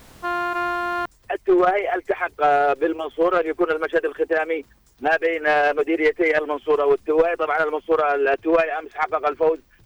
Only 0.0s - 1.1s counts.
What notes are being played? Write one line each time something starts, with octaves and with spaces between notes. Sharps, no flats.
F4
F4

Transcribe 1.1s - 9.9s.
التواهي التحق بالمنصورة ليكون المشهد الختامي ما بين مديريتي المنصورة والتواهي طبعا المنصورة التواهي أمس حقق الفوز